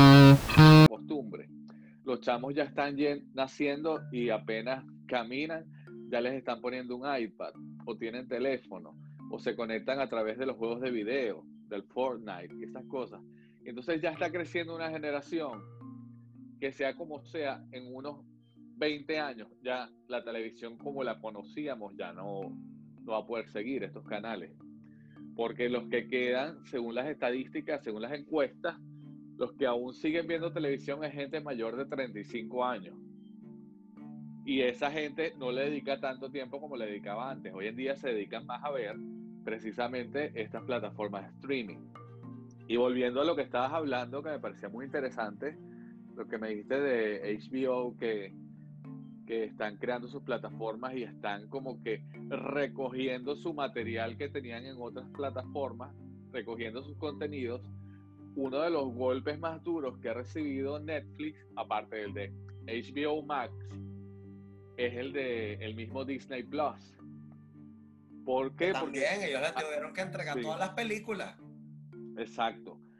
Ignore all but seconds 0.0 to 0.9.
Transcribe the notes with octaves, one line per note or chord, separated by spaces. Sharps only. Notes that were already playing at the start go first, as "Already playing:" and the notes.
Already playing: C#3
D#3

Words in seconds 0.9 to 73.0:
costumbre. Los chamos ya están naciendo y apenas caminan, ya les están poniendo un iPad o tienen teléfono o se conectan a través de los juegos de video, del Fortnite y esas cosas. Entonces ya está creciendo una generación que sea como sea, en unos 20 años ya la televisión como la conocíamos ya no va a poder seguir estos canales. Porque los que quedan, según las estadísticas, según las encuestas, los que aún siguen viendo televisión es gente mayor de 35 años. Y esa gente no le dedica tanto tiempo como le dedicaba antes. Hoy en día se dedican más a ver precisamente estas plataformas de streaming. Y volviendo a lo que estabas hablando, que me parecía muy interesante, lo que me dijiste de HBO, que, que están creando sus plataformas y están como que recogiendo su material que tenían en otras plataformas, recogiendo sus contenidos. Uno de los golpes más duros que ha recibido Netflix, aparte del de HBO Max, es el de el mismo Disney Plus. ¿Por qué? También ellos le tuvieron que entregar todas las películas. Exacto.